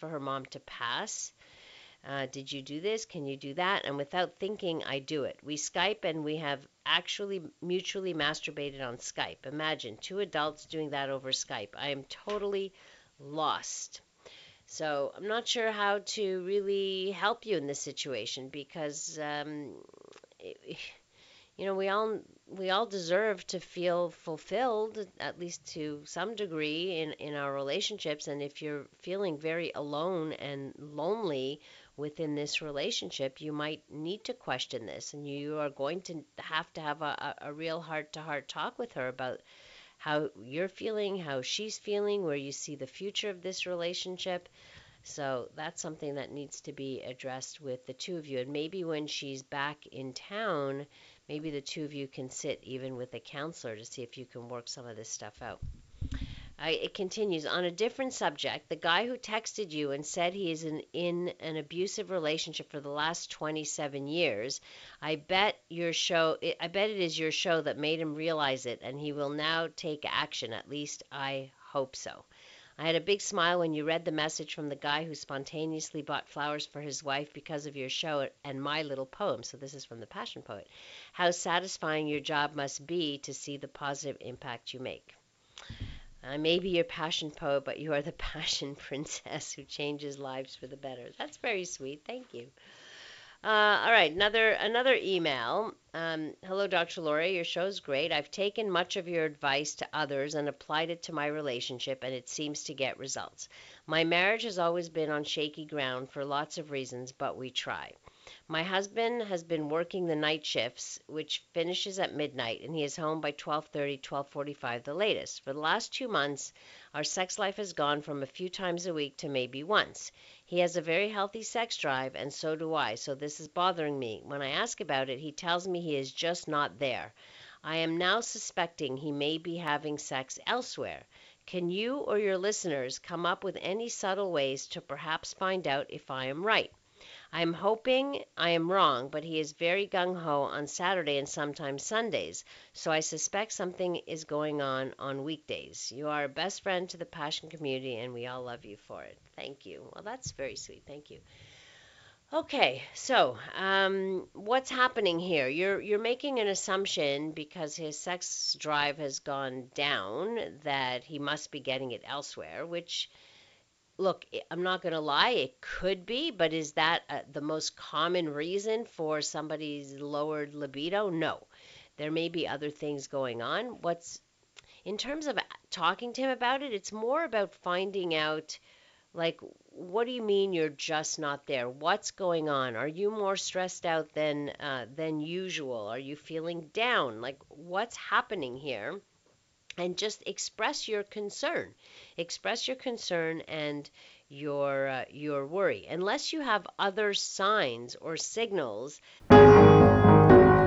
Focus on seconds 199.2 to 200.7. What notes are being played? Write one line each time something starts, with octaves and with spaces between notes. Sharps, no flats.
G#1 G#4
G#2 D#3
G#1
G#2 D#3
G#1 F#4